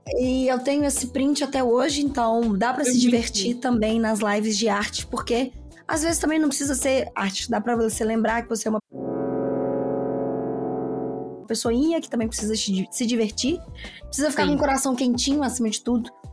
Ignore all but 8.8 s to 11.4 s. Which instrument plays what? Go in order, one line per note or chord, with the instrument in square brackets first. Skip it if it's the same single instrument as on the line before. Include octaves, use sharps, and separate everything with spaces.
[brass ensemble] C2 F2 A2 C#3 F#3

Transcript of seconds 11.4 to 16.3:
pessoinha que também precisa se divertir, precisa ficar Sim. com o coração quentinho acima de tudo,